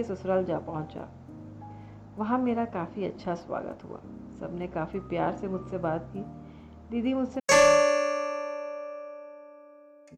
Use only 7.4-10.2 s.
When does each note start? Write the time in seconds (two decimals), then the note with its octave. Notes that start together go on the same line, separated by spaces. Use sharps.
7.49 D4 C#5